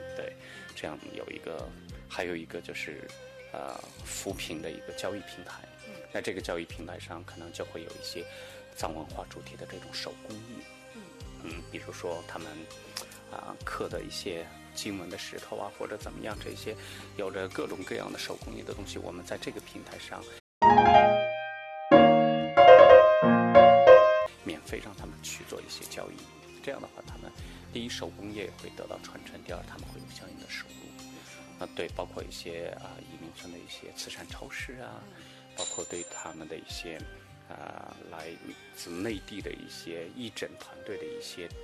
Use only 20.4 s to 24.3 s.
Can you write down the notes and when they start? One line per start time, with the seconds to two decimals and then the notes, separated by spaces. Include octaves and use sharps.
20.62 A#2 G#3 A#5
20.70 G#5
20.77 G5
20.85 F5 G#5
20.94 D#5 G5
21.91 D#3 A#3 C#5 F5
22.57 C#5 F5
22.68 C5 D#5
22.79 C#5 F5
22.89 C5 D#5
23.22 A#2 F3 A#3
23.55 C#5 F5
23.87 C5 D#5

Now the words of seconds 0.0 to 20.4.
对，这样有一个，还有一个就是。呃，扶贫的一个交易平台，那这个交易平台上可能就会有一些藏文化主题的这种手工艺，嗯，比如说他们啊、刻的一些经文的石头啊，或者怎么样，这些有着各种各样的手工艺的东西，我们在这个平台上